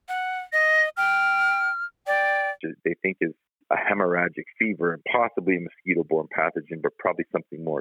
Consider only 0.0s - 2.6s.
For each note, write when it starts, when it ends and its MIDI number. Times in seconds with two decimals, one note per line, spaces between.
0.09 0.40 78
0.53 0.89 75
0.53 0.83 94
0.97 1.69 79
0.97 1.85 89
2.07 2.51 74
2.07 2.49 79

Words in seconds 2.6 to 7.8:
is, they think is a hemorrhagic fever and possibly a mosquito borne pathogen, but probably something more